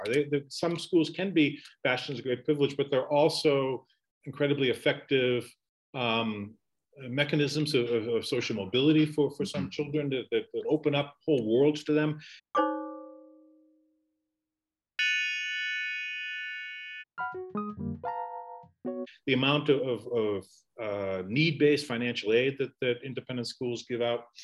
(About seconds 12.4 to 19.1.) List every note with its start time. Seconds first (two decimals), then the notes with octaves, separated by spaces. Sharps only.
12.55 D#4 C5 C#5 C#6 D6
14.99 F#6 A6 C#7 D#7 F7 F#7
17.18 F#5 B5 F6
17.34 F#4
17.55 G#3 D#6
17.77 F2 D3 G3 A#3
18.04 B4 F5 A5 A#5
18.85 B3 F#4 C#5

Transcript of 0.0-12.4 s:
They, they, some schools can be bastions of great privilege, but they're also incredibly effective um, mechanisms of, of, social mobility for, for some mm-hmm. children that, that, that, open up whole worlds to them.